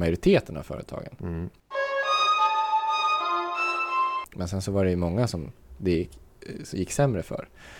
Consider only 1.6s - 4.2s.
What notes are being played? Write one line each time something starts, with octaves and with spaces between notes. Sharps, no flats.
C#5
D#6
A5
D#6
F4
E6
C6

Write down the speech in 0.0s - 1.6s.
majoriteten av företagen. Mm.